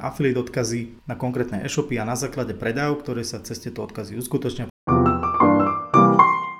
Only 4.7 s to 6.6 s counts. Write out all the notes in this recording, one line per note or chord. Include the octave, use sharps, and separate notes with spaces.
E2 C3 F3 D6
E6
D6
D6
G2 E3 A#3 D4 C6
E6
D6
C3 E3 G3 A#3 D6
C6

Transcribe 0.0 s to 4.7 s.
affiliate odkazy na konkrétne e-shopy a na základe predajov, ktoré sa cez tieto odkazy uskutočnia,